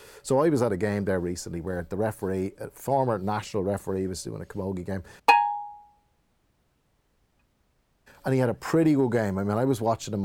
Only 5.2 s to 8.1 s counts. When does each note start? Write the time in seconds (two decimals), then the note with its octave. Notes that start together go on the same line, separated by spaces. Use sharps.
5.28 G#5 A#5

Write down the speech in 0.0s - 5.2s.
So I was at a game there recently where the referee, a former national referee, was doing a camogie game,